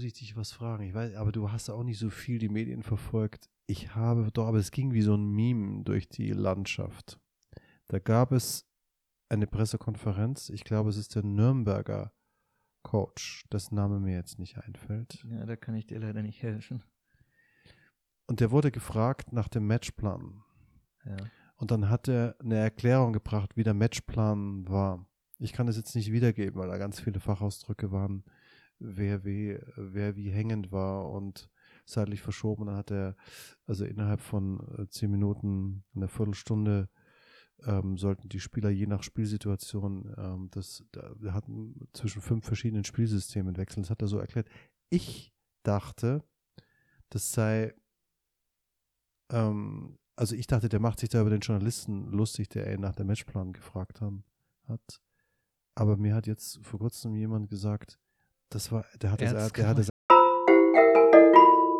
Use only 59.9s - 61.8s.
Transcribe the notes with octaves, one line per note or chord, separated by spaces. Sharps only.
F4 C5 A#5 B5 E6
E4 G4 C5 F#5
A#4 E5 F#5 G5
A#4 G#5
E4 A4 D5 D#5 F#5
F4 F#4 B5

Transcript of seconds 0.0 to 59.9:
ich dich was fragen. Ich weiß, aber du hast auch nicht so viel die Medien verfolgt. Ich habe doch, aber es ging wie so ein Meme durch die Landschaft. Da gab es eine Pressekonferenz. Ich glaube, es ist der Nürnberger Coach, dessen Name mir jetzt nicht einfällt. Ja, da kann ich dir leider nicht helfen. Und der wurde gefragt nach dem Matchplan. Ja. Und dann hat er eine Erklärung gebracht, wie der Matchplan war. Ich kann das jetzt nicht wiedergeben, weil da ganz viele Fachausdrücke waren, wer wie, wer wie hängend war und seitlich verschoben. Dann hat er, also innerhalb von äh, zehn Minuten, einer Viertelstunde, ähm, sollten die Spieler je nach Spielsituation ähm, das, da, hatten zwischen fünf verschiedenen Spielsystemen wechseln. Das hat er so erklärt. Ich dachte, das sei, ähm, also ich dachte, der macht sich da über den Journalisten lustig, der ihn nach dem Matchplan gefragt haben, hat. Aber mir hat jetzt vor kurzem jemand gesagt, das war, der hat, das, der hat das